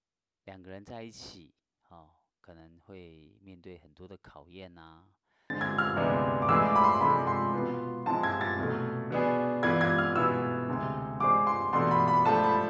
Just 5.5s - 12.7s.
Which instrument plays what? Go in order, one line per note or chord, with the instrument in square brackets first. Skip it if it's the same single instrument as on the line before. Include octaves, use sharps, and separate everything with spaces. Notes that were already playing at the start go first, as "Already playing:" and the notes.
Already playing: [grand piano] D3 G#3 C4 [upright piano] A6
[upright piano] G#6
F6
[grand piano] D2 C3 G#3 B3 D4
[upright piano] D6
[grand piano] A2 G#3 D4 G#4 B4 [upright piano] E6
[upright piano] D6
B5
C6
[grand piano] C3 F3 G#3 D4 A4 [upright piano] B5
[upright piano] C6
[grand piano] B2 B3 F4 B4
[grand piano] F3 G#3 C4 E4 [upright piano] A5
[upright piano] G#6
A6
[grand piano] C2 B2 A3
B2 B3 D4 G#4
[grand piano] E3 B3 F4 B4 D5 [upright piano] G#6
[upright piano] G#6
F6
[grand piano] B2 B3 E4 G#4 [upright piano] E6
[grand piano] D2 C3 G#3
[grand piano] G#3 D4 G#4 C5 [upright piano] D6
[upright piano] C6
[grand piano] E2 B2 A3 D4 A4 [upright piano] C6
[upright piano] B5
B5
[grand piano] F3 A3 D4 [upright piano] A5
[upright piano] B5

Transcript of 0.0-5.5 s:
两个人在一起，哦，可能会面对很多的考验呐，